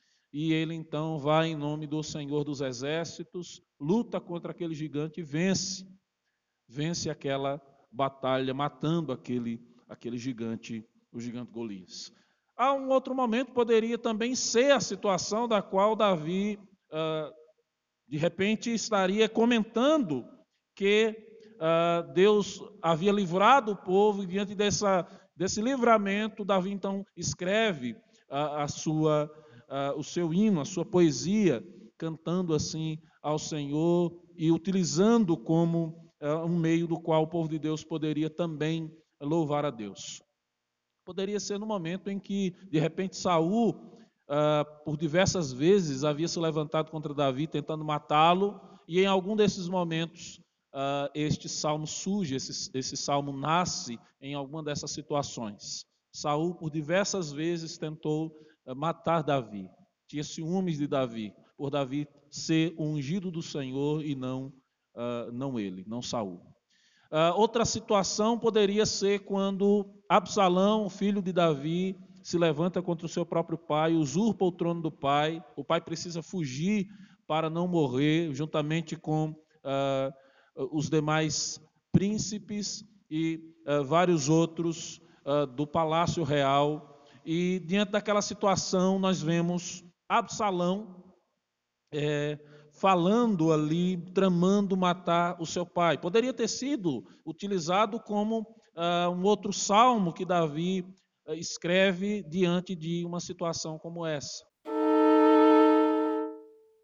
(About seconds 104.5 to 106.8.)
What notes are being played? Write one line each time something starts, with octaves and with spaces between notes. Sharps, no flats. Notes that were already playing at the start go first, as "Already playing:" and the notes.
D#4 A4